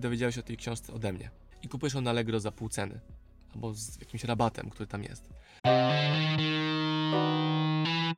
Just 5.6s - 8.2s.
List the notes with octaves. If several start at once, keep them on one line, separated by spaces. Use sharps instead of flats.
C3 G4 C5 D#5 F#5
D3
D#3
D#3
D4 F#4 B4 D5
E3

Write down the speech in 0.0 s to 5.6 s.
dowiedziałeś o tej książce ode mnie i kupujesz ją na Allegro za pół ceny, albo z jakimś rabatem, który tam jest,